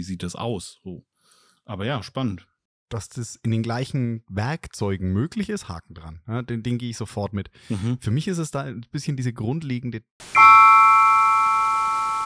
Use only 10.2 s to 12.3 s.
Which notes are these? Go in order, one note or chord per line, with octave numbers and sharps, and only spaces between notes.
A5 C#6 E6 C7 D7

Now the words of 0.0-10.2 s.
Wie sieht das aus? So. Aber ja, spannend. Dass das in den gleichen Werkzeugen möglich ist, Haken dran. Ja, den, den gehe ich sofort mit. Mhm. Für mich ist es da ein bisschen diese grundlegende